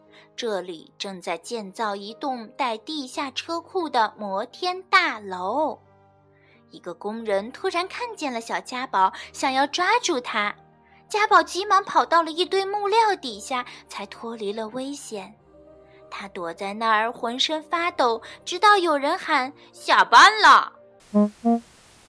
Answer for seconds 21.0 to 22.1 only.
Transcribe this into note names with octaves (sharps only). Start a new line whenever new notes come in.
G#3
A#3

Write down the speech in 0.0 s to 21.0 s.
这里正在建造一栋带地下车库的摩天大楼。一个工人突然看见了小家宝，想要抓住他。家宝急忙跑到了一堆木料底下，才脱离了危险。他躲在那儿，浑身发抖，直到有人喊“下班了”，